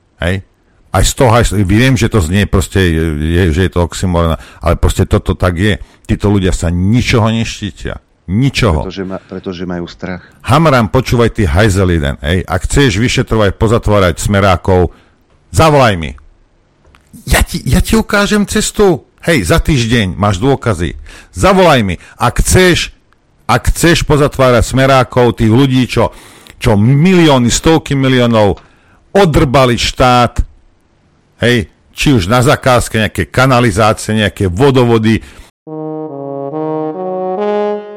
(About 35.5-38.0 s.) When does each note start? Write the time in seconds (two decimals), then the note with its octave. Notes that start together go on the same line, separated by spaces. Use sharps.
35.67 D#3
36.09 C#3
36.52 D#3
36.94 F#3
37.38 G#3